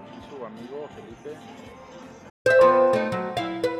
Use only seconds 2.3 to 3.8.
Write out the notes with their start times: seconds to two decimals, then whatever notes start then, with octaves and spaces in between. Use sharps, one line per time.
2.46 C5 E5
2.61 F3 B3 C4
2.93 A3 D#4
3.12 F#3
3.37 E4 F5
3.64 B4